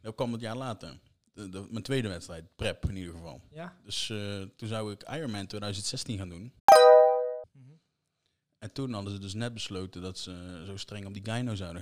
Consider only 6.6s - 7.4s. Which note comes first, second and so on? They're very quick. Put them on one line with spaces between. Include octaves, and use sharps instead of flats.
G5 D#5 B4